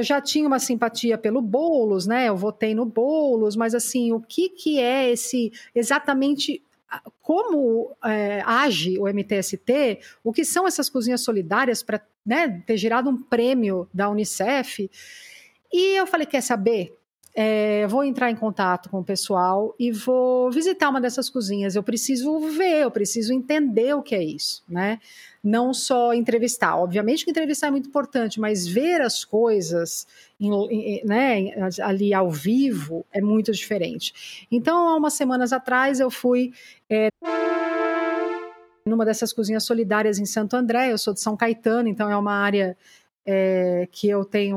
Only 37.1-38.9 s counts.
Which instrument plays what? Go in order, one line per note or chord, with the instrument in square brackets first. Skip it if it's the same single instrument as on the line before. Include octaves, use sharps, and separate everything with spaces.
[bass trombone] E4 [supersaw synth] F4 A4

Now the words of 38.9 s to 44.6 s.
numa dessas cozinhas solidárias em Santo André. Eu sou de São Caetano, então é uma área é, que eu tenho